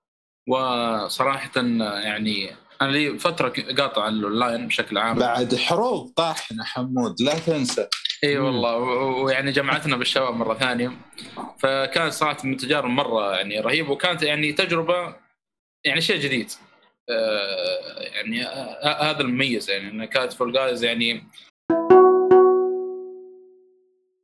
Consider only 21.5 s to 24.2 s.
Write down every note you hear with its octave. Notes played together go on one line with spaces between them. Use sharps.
E4
F#4
F#4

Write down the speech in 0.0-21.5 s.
وصراحة آه، يعني أنا لي فترة قاطع الأونلاين بشكل عام. بعد حروب طاحنة حمود لا تنسى. إي والله. ويعني جمعتنا بالشباب مرة ثانية. فكانت صراحة من التجارب مرة يعني رهيبه وكانت يعني تجربة يعني شيء جديد. آه، يعني آه، هذا المميز يعني إن كانت فول جايز يعني